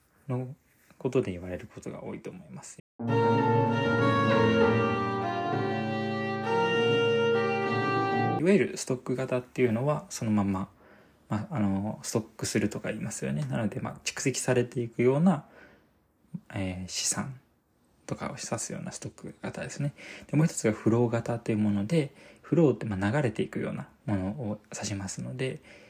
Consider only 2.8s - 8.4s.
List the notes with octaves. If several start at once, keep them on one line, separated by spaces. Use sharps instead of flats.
A#2
A2 C#3 A#4
A#2
C#3 A4
A#2
C#3
A#2
A#4
C#3
G2 A#2
A2 C#3 C#5
A2 C#3
A#2
F2 A2 A#4
G2 A#2 G4
F4
D3
A2 C#3 G4
A#4
F3
E3
A#2 D3
A2 C#3
G4
A#2 D3 G4
C#3 E3
C#3 E3
A#2 D3
F3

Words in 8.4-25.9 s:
いわゆるストック型っていうのはそのまま、まあ、あの、ストックするとか言いますよね。なので、まあ、蓄積されていくような、えー、資産とかを指すようなストック型ですね。で、もう一つがフロー型というもので、フローってまあ流れていくようなものを指しますので、